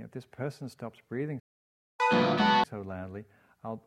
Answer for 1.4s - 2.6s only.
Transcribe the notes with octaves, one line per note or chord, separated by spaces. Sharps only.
B4 A5 D#6
D2 A#2 F3 G3 A#3 F4
C#3 F#3 G#3 B3 F#4 A5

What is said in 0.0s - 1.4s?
know, if this person stops breathing